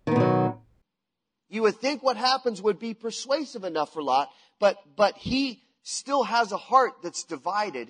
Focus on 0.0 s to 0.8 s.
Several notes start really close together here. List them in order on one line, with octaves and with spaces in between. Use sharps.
D#3 B3 B2 F#3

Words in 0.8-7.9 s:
You would think what happens would be persuasive enough for Lot, but, but he still has a heart that's divided.